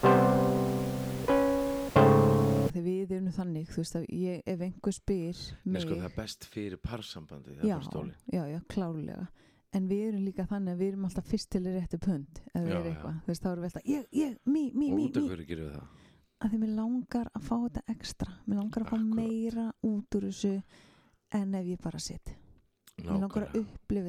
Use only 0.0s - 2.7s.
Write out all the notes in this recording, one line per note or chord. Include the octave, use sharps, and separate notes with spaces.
C3 G3 B3 C5
C#4 B4
G#2 C#3 A3 C5 C#5 G5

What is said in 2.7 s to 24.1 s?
þegar við erum þannig, þú veist að ég, ef einhver spyr Nei, sko, það er best fyrir parsambandi það já, er stólinn. já, já, klárlega. En við erum líka þannig að við erum alltaf fyrst til réttu pund Já, við erum eitthvað, þú veist, þá erum við alltaf ég, ég, mí, mí, og mí, út af mí. hverju gerum við það? Að því mér langar að fá þetta ekstra. Mér langar að fá Akkurat. meira út úr þessu en ef ég bara sitt mér langar að upplifa